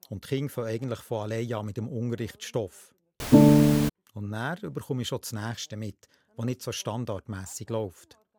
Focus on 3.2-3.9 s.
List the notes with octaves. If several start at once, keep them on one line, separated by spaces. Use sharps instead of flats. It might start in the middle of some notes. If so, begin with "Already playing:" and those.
D3 A3 D4